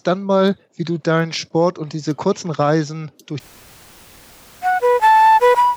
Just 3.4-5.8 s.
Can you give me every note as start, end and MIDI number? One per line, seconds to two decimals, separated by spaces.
4.63 4.78 78
4.82 4.99 71
5.01 5.37 81
5.41 5.54 71
5.56 5.71 83